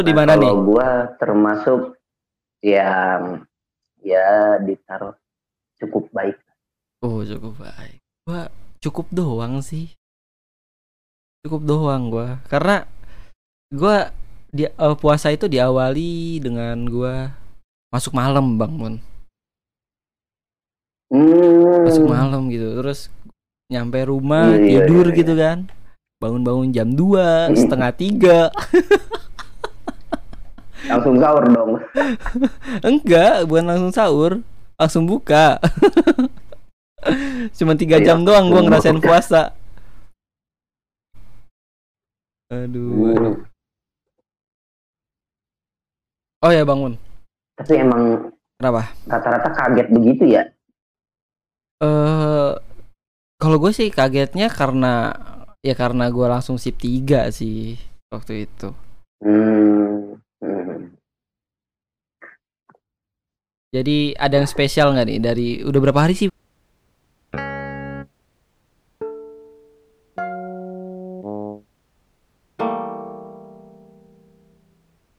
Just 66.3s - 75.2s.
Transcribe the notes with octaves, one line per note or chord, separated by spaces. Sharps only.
C#2 C#4
A4
F#3 F5
G#2
E3 G3 A3 A#3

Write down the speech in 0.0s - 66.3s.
di mana Nah, nih? Gua termasuk yang ya ditaruh cukup baik. Oh, cukup baik. Gua cukup doang sih. Cukup doang gua. Karena gua di eh, puasa itu diawali dengan gua masuk malam, Bang Mun. Hmm, Masuk malam gitu. Terus nyampe rumah Iya, iya, tidur iya, gitu kan. Bangun-bangun jam 2, setengah tiga. langsung sahur dong. Enggak, bukan langsung sahur, langsung buka. Cuma tiga Iya, jam doang gua ngerasain buka. puasa. Aduh, aduh. Oh ya bangun. Tapi emang Kenapa? rata-rata kaget begitu ya. Eh kalau gue sih kagetnya karena ya karena gue langsung sip tiga sih waktu itu. Hmm. hmm. Jadi ada yang spesial nggak nih dari udah berapa hari sih